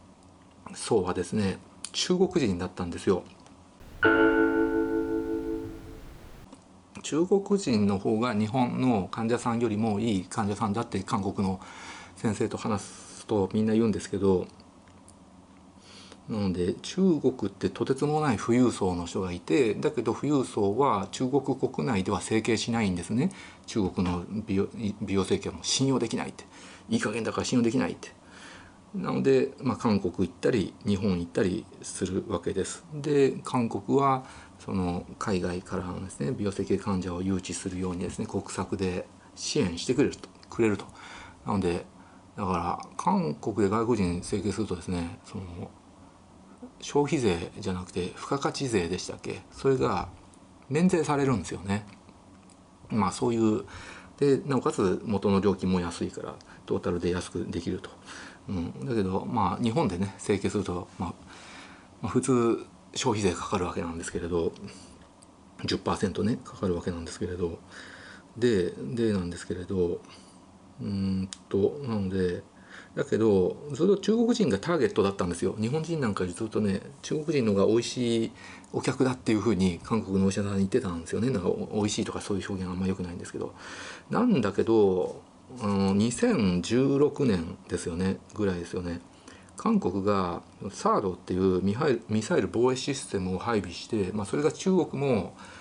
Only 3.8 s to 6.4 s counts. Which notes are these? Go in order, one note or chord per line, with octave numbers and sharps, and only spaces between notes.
C#4 E4 A4 F6 F#6